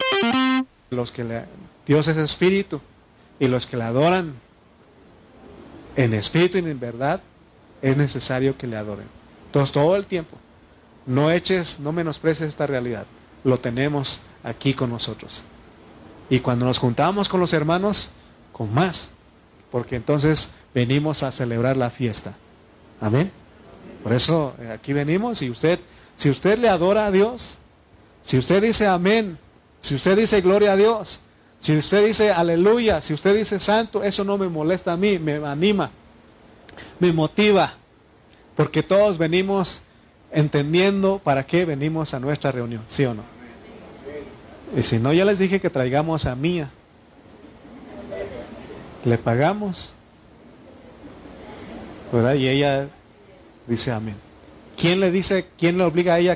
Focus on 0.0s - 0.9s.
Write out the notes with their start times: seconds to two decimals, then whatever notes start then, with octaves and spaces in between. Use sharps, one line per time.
0.01 C5
0.12 G4
0.23 A#3
0.33 C4